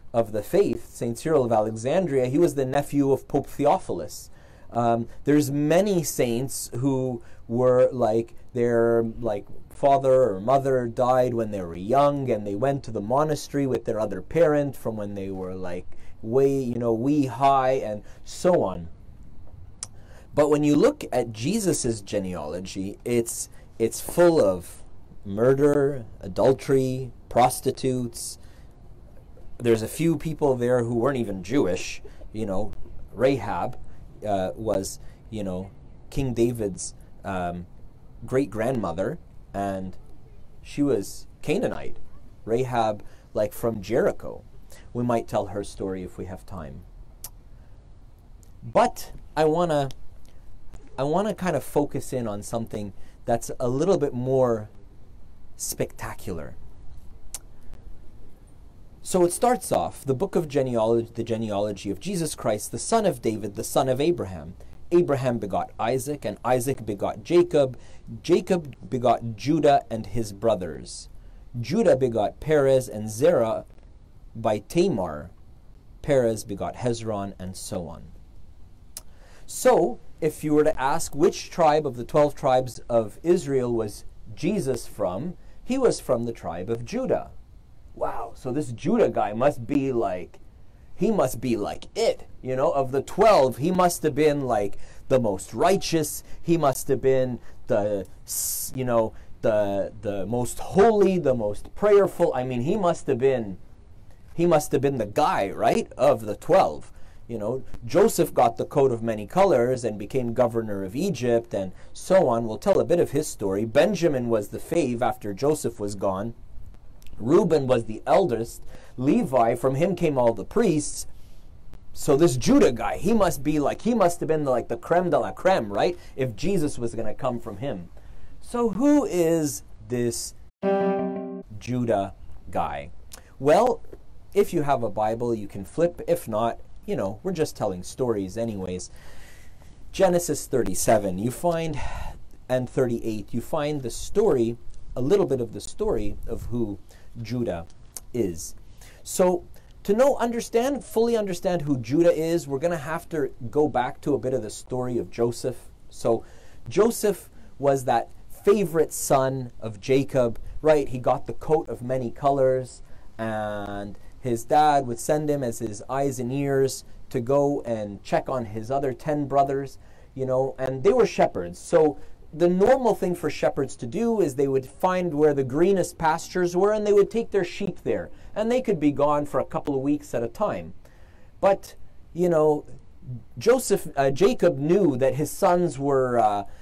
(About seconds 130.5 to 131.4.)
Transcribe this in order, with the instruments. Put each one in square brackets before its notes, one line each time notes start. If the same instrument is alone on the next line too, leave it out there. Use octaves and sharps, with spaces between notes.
[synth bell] F#3 [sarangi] G3
[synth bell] F#3
F#3
F#3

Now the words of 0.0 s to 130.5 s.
of the faith, Saint Cyril of Alexandria, he was the nephew of Pope Theophilus. Um, there's many saints who were like their like father or mother died when they were young and they went to the monastery with their other parent from when they were like way you know wee high and so on but when you look at jesus's genealogy it's it's full of murder adultery prostitutes there's a few people there who weren't even Jewish. You know, Rahab uh, was, you know, King David's um, great grandmother, and she was Canaanite. Rahab, like from Jericho. We might tell her story if we have time. But I want to I want to kind of focus in on something that's a little bit more spectacular. So it starts off the book of genealogy, the genealogy of Jesus Christ, the son of David, the son of Abraham. Abraham begot Isaac, and Isaac begot Jacob. Jacob begot Judah and his brothers. Judah begot Perez and Zerah by Tamar. Perez begot Hezron, and so on. So, if you were to ask which tribe of the 12 tribes of Israel was Jesus from, he was from the tribe of Judah wow, so this Judah guy must be like, he must be like it, you know, of the 12, he must have been like the most righteous, he must have been the, you know, the, the most holy, the most prayerful. I mean, he must have been, he must have been the guy, right, of the 12. You know, Joseph got the coat of many colors and became governor of Egypt and so on. We'll tell a bit of his story. Benjamin was the fave after Joseph was gone. Reuben was the eldest. Levi, from him came all the priests. So this Judah guy, he must be like, he must have been like the creme de la creme, right? If Jesus was going to come from him. So who is this